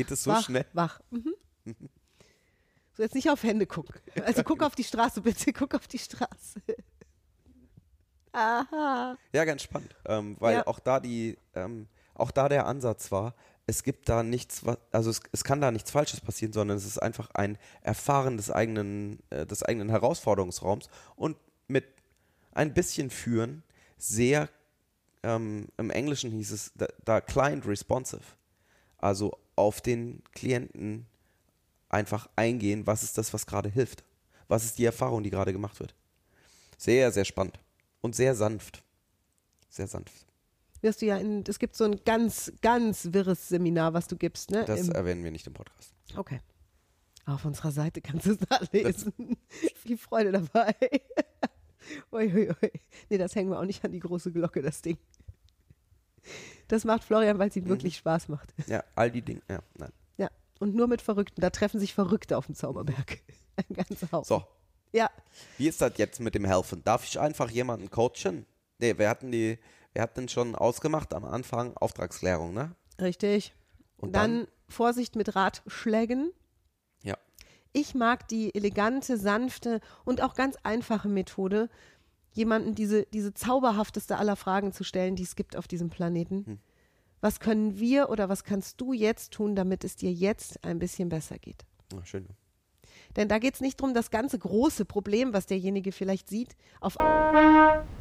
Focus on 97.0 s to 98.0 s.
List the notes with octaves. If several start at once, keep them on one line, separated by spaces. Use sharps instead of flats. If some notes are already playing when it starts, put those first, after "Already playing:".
Already playing: A#1 D#4
D#4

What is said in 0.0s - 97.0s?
Geht es so wach, schnell? Wach. Mhm. So, jetzt nicht auf Hände gucken. Also guck auf die Straße, bitte. Guck auf die Straße. Aha. Ja, ganz spannend, ähm, weil Ja. auch da die, ähm, auch da der Ansatz war, es gibt da nichts, was, also es, es kann da nichts Falsches passieren, sondern es ist einfach ein Erfahren des eigenen, äh, des eigenen Herausforderungsraums und mit ein bisschen Führen sehr, ähm, im Englischen hieß es da, da Client Responsive, also auf den Klienten einfach eingehen, was ist das, was gerade hilft, was ist die Erfahrung, die gerade gemacht wird. Sehr, sehr spannend und sehr sanft. Sehr sanft. Wirst du ja in, es gibt so ein ganz, ganz wirres Seminar, was du gibst, ne? Das Im- erwähnen wir nicht im Podcast. Okay. Auf unserer Seite kannst du es nachlesen. Viel Freude dabei. ui, ui, ui. Nee, das hängen wir auch nicht an die große Glocke, das Ding. Das macht Florian, weil es Mhm. ihm wirklich Spaß macht. Ja, all die Dinge. Ja, nein. Ja. Und nur mit Verrückten. Da treffen sich Verrückte auf dem Zauberberg. Ein ganzer Haufen. So, Ja. wie ist das jetzt mit dem Helfen? Darf ich einfach jemanden coachen? Nee, wir hatten die, wir hatten schon ausgemacht am Anfang Auftragsklärung, ne? Richtig. Und dann, dann? Vorsicht mit Ratschlägen. Ja. Ich mag die elegante, sanfte und auch ganz einfache Methode, jemanden diese, diese zauberhafteste aller Fragen zu stellen, die es gibt auf diesem Planeten. Hm. Was können wir oder was kannst du jetzt tun, damit es dir jetzt ein bisschen besser geht? Ah, schön. Denn da geht es nicht darum, das ganze große Problem, was derjenige vielleicht sieht, auf